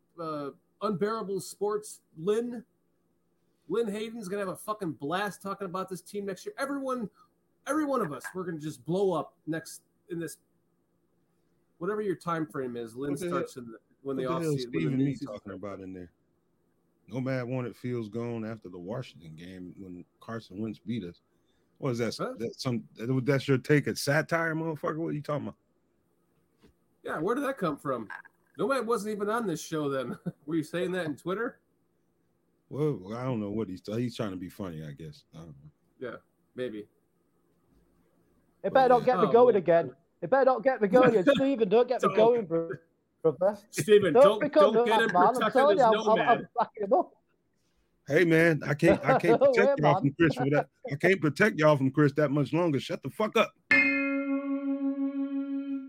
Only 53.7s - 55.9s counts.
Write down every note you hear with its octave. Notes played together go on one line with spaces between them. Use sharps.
C#4 A6 C7 D#7